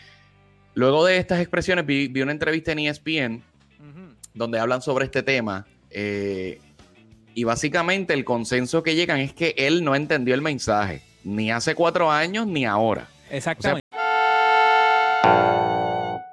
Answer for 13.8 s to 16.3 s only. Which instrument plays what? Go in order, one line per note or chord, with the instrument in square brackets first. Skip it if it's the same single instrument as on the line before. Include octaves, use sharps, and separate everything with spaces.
[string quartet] A4 [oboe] F5 [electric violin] F#5
[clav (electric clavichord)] A#1 G2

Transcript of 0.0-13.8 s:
Luego de estas expresiones, vi, vi una entrevista en ESPN donde hablan sobre este tema. eh, y básicamente el consenso que llegan es que él no entendió el mensaje, ni hace cuatro años ni ahora. O sea, Exactamente.